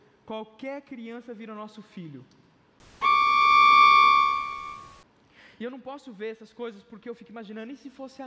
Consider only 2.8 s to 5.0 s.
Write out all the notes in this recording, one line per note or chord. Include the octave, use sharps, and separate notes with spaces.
C#6 D6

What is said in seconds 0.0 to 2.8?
qualquer criança vira nosso filho.